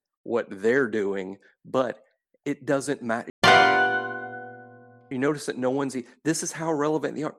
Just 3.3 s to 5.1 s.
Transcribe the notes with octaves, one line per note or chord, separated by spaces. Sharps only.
A#2 B3 F4 G4 D5 F#5 C6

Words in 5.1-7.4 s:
You notice that no one's, this is how relevant they are.